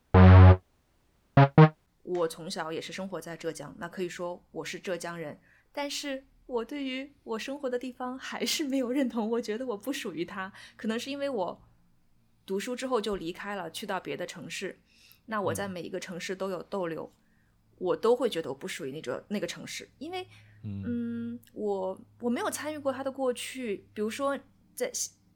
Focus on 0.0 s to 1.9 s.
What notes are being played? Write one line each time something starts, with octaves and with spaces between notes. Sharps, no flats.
F#2
C#3
D#3